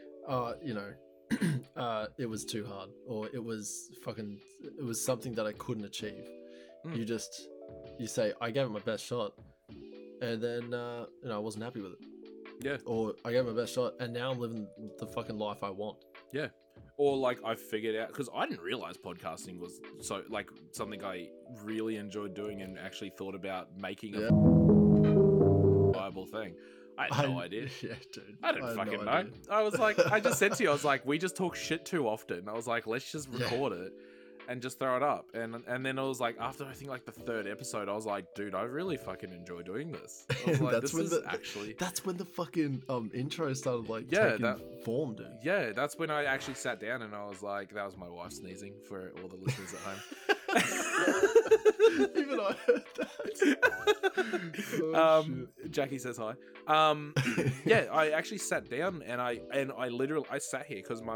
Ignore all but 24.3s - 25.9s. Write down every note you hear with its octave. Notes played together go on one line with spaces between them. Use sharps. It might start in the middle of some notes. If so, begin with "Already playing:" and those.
Already playing: E2 G#2 D#3
E2
G#3
D#3
G3
G2
G3